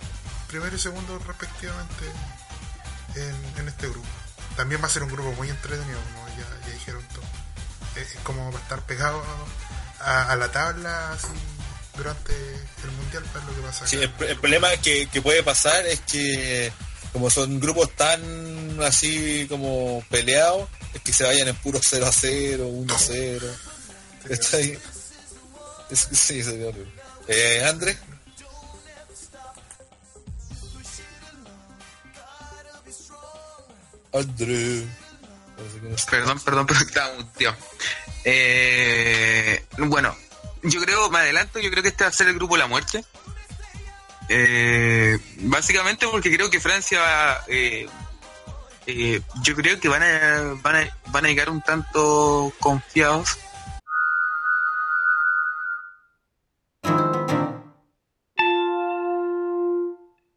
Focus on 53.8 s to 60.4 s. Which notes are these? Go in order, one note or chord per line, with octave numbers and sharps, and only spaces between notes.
D#6 F6 F#6
D#3 F3 G#3 E4 F4
C5
B3
A#2 D3 D#3 A3 A#3 C4
F4 A5